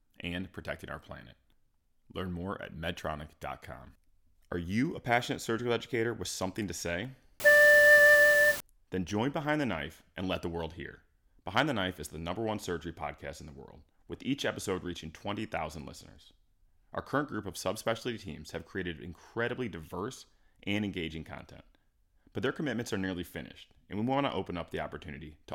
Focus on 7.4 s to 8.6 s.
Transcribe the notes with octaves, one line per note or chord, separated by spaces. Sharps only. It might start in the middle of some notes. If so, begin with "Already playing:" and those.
D5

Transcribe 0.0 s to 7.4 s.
and protecting our planet. Learn more at medtronic.com. Are you a passionate surgical educator with something to say?